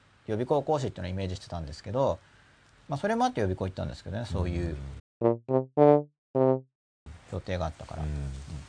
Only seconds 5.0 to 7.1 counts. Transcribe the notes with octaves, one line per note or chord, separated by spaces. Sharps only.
A#2
C3
D3
C3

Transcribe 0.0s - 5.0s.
予備校講師っていうのをイメージしてたんですけど、まあ、それもあって予備校行ったんですけどねそういう